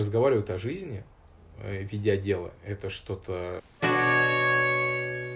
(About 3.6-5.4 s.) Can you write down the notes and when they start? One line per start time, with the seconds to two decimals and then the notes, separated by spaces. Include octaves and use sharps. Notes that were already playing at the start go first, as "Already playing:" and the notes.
3.82 B2 D4 F#4 C#5